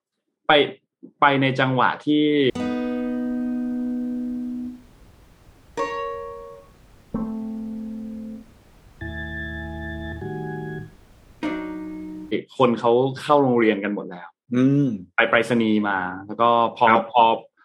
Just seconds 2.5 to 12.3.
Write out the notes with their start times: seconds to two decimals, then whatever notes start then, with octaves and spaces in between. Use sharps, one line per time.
2.55 B3 D#4
5.77 A#4 C#5
7.14 A3 C4
9.01 D#2 A2 E4 G#5 A6
10.21 A2 D#3 G3 F#4 G#5
11.43 F#3 D4 D#4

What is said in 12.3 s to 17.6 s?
คนเขาเข้าโรงเรียนกันหมดแล้ว อืม ไปไปรษณีย์มา แล้วก็พอพอ